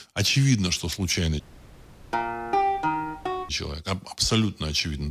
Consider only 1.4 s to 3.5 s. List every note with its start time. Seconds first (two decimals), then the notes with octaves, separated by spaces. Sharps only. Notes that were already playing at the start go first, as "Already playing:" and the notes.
2.13 A#2
2.53 G4
2.83 D#3
3.25 F#4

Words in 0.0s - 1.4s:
очевидно, что случайный